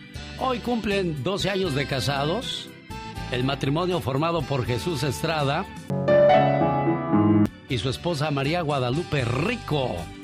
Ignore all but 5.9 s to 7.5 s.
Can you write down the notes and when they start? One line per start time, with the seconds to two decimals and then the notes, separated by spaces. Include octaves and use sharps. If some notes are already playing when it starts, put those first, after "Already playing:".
Already playing: F#2 C#3
6.08 C#2 D5
6.29 F#5
6.34 C#3 E5
6.61 E2
6.86 E3
7.13 G#2